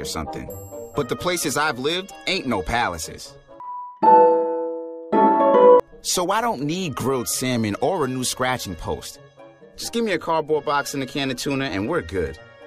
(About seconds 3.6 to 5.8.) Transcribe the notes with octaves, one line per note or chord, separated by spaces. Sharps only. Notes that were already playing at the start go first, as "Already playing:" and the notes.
Already playing: B5
E4 B4 A5
C#4 E4 A4 E5
C#5
B4